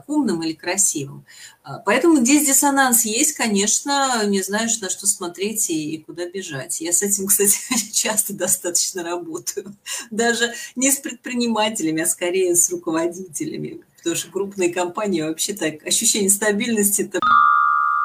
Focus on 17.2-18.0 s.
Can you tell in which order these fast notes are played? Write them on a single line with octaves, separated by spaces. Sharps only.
D#6 F6 D6